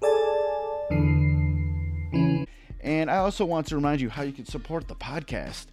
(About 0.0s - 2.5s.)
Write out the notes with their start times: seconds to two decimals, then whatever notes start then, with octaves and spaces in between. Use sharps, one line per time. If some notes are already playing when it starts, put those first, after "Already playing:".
0.02 G#4 A4 D5 G#5 A5
0.90 E2 D3 E3 C7
2.12 C#3 E3 C#4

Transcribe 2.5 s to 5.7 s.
And I also want to remind you how you can support the podcast.